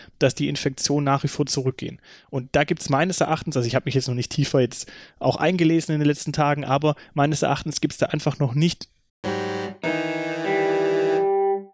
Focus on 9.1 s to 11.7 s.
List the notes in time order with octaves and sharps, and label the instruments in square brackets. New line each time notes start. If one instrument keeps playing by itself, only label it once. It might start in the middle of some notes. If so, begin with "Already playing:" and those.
[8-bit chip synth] G#2 F#3 G3
[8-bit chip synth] D#3 E3 [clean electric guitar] D#4
[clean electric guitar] G3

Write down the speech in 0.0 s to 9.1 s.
dass die Infektionen nach wie vor zurückgehen. Und da gibt es meines Erachtens, also ich habe mich jetzt noch nicht tiefer jetzt auch eingelesen in den letzten Tagen, aber meines Erachtens gibt es da einfach noch nicht